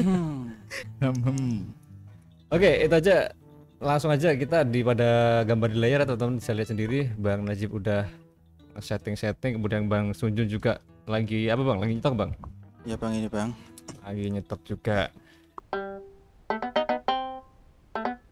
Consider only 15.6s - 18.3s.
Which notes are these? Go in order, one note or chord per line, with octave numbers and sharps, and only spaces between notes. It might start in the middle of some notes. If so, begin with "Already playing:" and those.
G3
A3
B3
B3 D#4
B3 D#4
C4
A3
B3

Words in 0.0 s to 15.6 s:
Hmm. Oke, itu aja. Langsung aja kita di pada gambar di layar teman-teman bisa lihat sendiri. Bang Najib udah setting-setting, kemudian Bang Sunjun juga lagi apa Bang? Lagi nyetok Bang? Ya bang ini bang. Lagi nyetok juga.